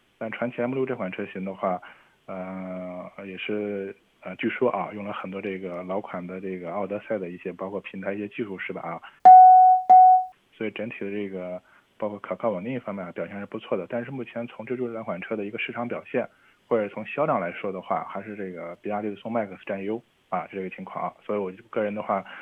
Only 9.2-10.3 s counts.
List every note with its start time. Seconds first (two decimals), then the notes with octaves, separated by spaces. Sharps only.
9.25 F#5
9.90 F#5